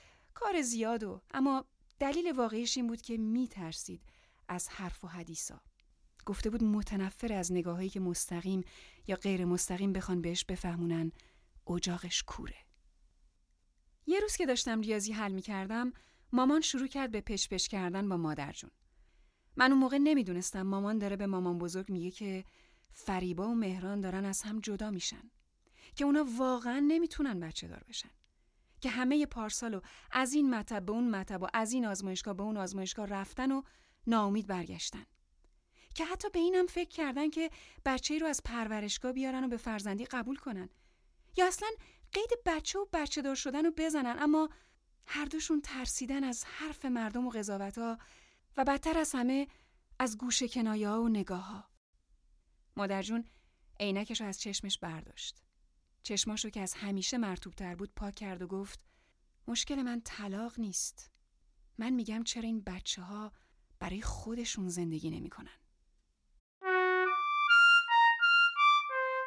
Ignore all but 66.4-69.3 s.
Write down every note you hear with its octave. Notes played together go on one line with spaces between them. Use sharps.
F#4
D6
F6
A#5
F6
D6
C5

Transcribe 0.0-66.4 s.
کار زیاد و اما دلیل واقعیش این بود که می ترسید از حرف و حدیثا گفته بود متنفر از نگاهایی که مستقیم یا غیر مستقیم بخوان بهش بفهمونن اجاقش کوره. یه روز که داشتم ریاضی حل می کردم مامان شروع کرد به پش پش کردن با مادر جون. من اون موقع نمی‌دونستم مامان داره به مامان بزرگ میگه که فریبا و مهران دارن از هم جدا میشن. که اونا واقعا نمی‌تونن بچه دار بشن. که همه پارسالو از این مطب به اون مطب و از این آزمایشگاه به اون آزمایشگاه رفتن و ناامید برگشتن. که حتی به اینم فکر کردن که بچه رو از پرورشگاه بیارن و به فرزندی قبول کنن یا اصلا قید بچه و بچه دار شدن رو بزنن اما هر دوشون ترسیدن از حرف مردم و قضاوت ها و بدتر از همه از گوشه کنایه و نگاه ها. مادر جون عینکش از چشمش برداشت. چشماشو که از همیشه مرتوب تر بود پاک کرد و گفت مشکل من طلاق نیست. من میگم چرا این بچه ها برای خودشون زندگی نمی‌کنن.